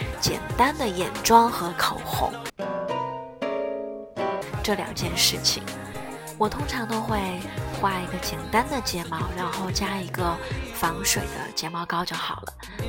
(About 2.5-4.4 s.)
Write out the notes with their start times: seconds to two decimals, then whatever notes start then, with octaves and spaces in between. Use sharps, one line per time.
2.59 F2 B2 G3
2.88 C3 A#4 B4 A#5
3.42 A3 C#4 G#4 A#4 C#5 D5
4.17 G#2 B2 F#3 G3 E4 G4